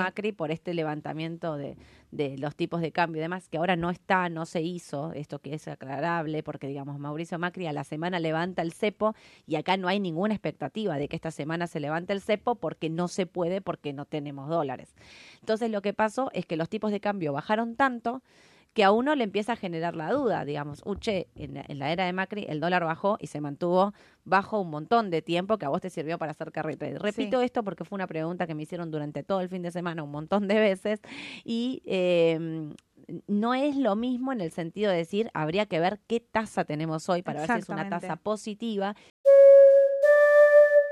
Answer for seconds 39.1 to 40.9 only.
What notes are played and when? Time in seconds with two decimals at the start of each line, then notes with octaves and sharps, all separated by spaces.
39.26 C#5
40.03 D5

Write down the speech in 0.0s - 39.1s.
Macri por este levantamiento de, de los tipos de cambio y demás, que ahora no está, no se hizo, esto que es aclarable, porque digamos, Mauricio Macri a la semana levanta el cepo y acá no hay ninguna expectativa de que esta semana se levante el cepo porque no se puede, porque no tenemos dólares. Entonces lo que pasó es que los tipos de cambio bajaron tanto que a uno le empieza a generar la duda, digamos, uche, en, la- en la era de Macri el dólar bajó y se mantuvo bajo un montón de tiempo que a vos te sirvió para hacer carry trade. Repito esto porque fue una pregunta que me hicieron durante todo el fin de semana un montón de veces y eh, no es lo mismo en el sentido de decir, habría que ver qué tasa tenemos hoy para ver si es una tasa positiva.